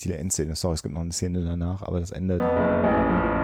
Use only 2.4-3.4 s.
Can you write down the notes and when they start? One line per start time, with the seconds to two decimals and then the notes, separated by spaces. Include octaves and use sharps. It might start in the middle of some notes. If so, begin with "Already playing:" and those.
Already playing: F2 B3
2.56 F#1
2.83 A1
3.09 F3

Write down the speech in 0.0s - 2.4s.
die Endszene, sorry, es gibt noch eine Szene danach, aber das Ende